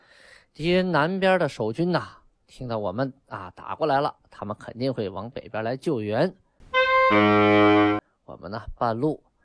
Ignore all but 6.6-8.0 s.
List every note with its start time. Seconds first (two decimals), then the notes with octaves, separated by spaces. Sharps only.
6.75 C5
7.11 G#2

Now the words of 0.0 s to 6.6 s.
敌人南边的守军呐，听到我们啊打过来了，他们肯定会往北边来救援。